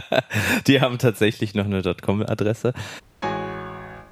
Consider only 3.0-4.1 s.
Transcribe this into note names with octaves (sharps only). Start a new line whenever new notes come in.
A1 G#3 F#4 C#5 G#5